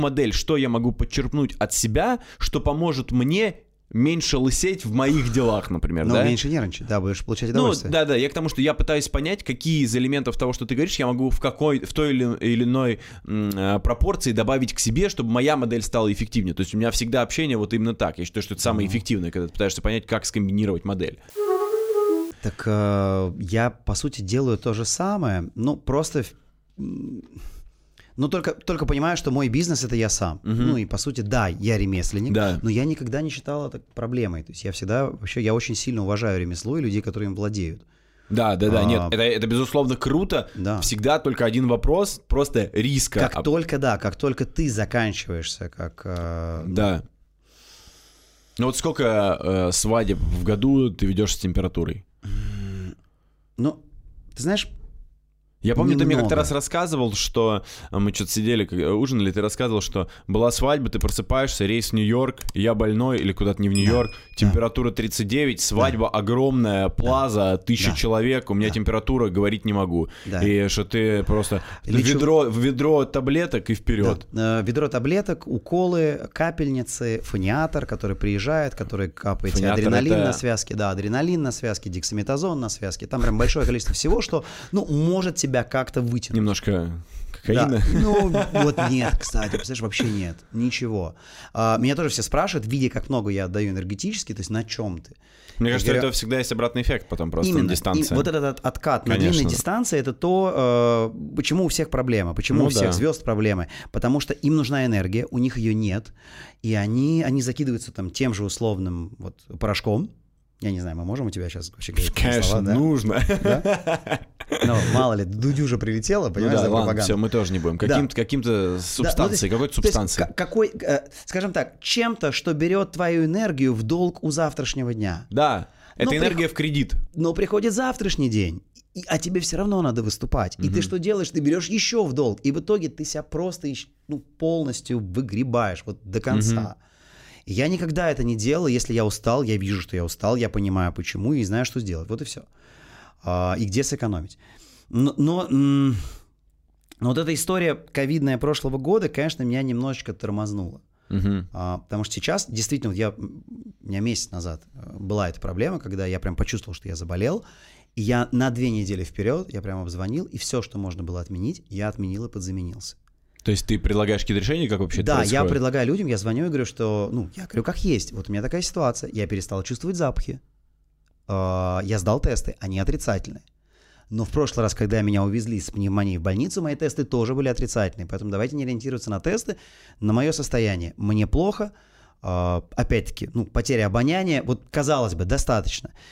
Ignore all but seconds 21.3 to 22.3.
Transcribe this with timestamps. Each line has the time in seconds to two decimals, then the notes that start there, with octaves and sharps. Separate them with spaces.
21.36 G#4
21.47 F#4
21.59 G#4
21.70 A4
21.88 A4
21.93 G#4
22.08 E4